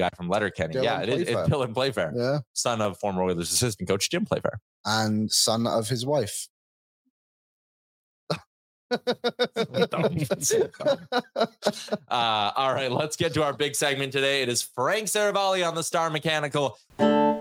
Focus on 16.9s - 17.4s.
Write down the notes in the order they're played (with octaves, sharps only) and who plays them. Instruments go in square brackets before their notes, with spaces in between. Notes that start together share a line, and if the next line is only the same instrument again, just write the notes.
[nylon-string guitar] D3 A3 D4 A4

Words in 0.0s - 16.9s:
guy from Letterkenny. Dylan yeah, it is. It's. Dylan Playfair, Yeah. son of former Oilers assistant coach Jim Playfair. And son of his wife. Uh, all right, let's get to our big segment today. It is Frank Seravalli on the Star Mechanical